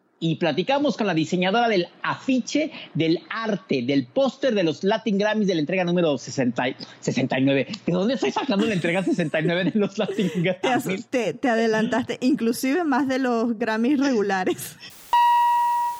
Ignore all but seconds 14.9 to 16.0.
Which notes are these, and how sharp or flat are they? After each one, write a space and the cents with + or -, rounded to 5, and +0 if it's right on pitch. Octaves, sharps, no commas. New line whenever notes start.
A#5 +45